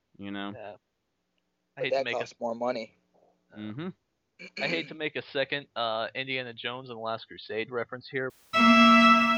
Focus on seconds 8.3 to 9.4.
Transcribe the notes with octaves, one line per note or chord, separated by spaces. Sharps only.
A#3 E5